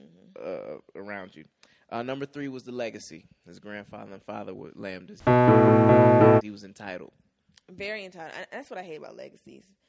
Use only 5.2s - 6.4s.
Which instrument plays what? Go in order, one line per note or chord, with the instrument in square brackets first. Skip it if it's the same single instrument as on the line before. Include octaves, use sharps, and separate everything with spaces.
[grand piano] B2
A2
A2
B2
A2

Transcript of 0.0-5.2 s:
uh, around you. Uh, number three was the legacy. His grandfather and father were lambdas.